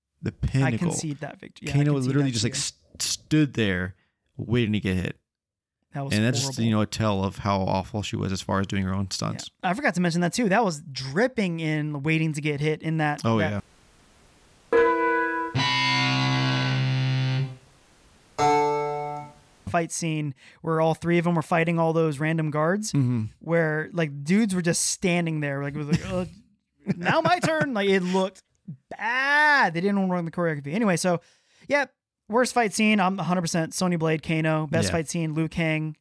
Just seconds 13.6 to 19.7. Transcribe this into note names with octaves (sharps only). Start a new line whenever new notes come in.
E4 A#4 B4
C3 B5
D3